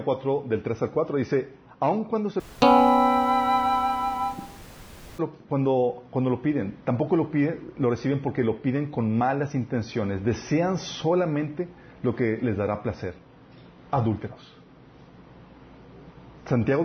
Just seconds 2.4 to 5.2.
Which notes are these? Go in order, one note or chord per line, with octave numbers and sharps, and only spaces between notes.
B3 C#4 G5 B5 E6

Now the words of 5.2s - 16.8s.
lo, cuando, cuando lo piden, tampoco lo piden, lo reciben porque lo piden con malas intenciones, desean solamente lo que les dará placer. Adúlteros. Santiago